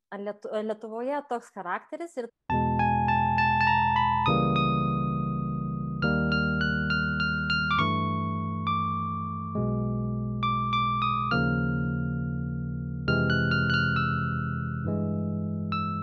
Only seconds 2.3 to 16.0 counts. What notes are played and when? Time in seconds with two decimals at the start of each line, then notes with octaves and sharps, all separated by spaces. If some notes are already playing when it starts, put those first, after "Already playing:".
2.49 E2 B2 G#3 A5
2.79 G#5
3.08 A5
3.38 A5
3.61 A5
3.67 A#5
3.96 B5
4.26 C#2 C#3 E3 G3 A#3 D#6
4.56 D#6
6.02 D#2 D#3 G3 A#3 F6
6.32 F6
6.61 F#6
6.90 F6
7.20 F6
7.50 F6
7.71 D6
7.78 G2 E3 A3 C#6
8.67 D6
9.55 B1 B2 G#3
10.43 D6
10.73 D6
11.02 D#6
11.31 D#2 C#3 F3 A#3 F6
13.08 F2 C3 E3 G#3 F6
13.30 F#6
13.51 F6
13.70 F#6
13.74 F6
13.96 E6
14.84 G2 E3 G#3
15.72 E6